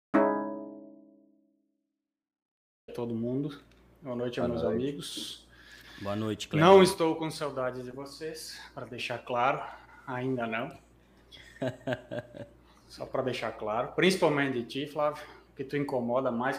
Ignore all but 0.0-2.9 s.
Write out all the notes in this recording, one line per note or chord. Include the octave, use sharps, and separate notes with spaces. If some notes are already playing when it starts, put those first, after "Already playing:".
G#3 C#4 D#4 E4